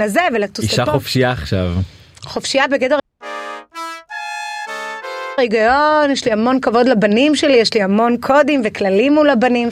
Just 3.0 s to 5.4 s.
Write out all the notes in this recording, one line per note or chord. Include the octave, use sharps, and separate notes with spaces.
A#3 D#4 G#4 C5 D5
E4
F5 G#5 A5
G#3 C#4 A4 C#5 D#5 A5
F4 G4 A4 B4 C5